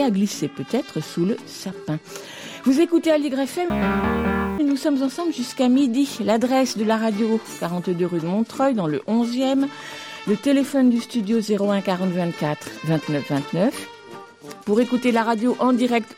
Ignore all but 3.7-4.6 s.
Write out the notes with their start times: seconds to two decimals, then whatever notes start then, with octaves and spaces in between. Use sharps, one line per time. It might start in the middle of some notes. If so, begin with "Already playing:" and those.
Already playing: C#2
3.82 G3
4.04 D#2
4.25 G3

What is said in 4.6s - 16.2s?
et nous sommes ensemble jusqu'à midi. L'adresse de la radio, 42 rue de Montreuil dans le 11e. Le téléphone du studio 01 40 24 29 29. Pour écouter la radio en direct